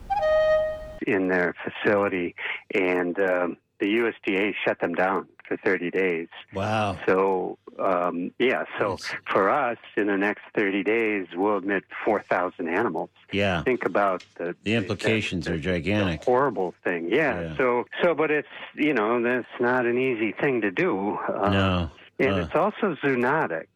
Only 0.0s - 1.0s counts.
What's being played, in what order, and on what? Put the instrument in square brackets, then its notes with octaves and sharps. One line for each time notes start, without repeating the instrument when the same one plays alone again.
[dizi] G5
G#5
D#5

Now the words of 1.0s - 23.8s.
in their facility, and um, the USDA shut them down for 30 days. Wow. So, um, yeah, so nice. for us, in the next 30 days, we'll admit 4,000 animals. Yeah. Think about the the implications the, are gigantic. horrible thing. Yeah. yeah. So, so, but it's you know that's not an easy thing to do. Uh, no and uh. it's also zoonotic.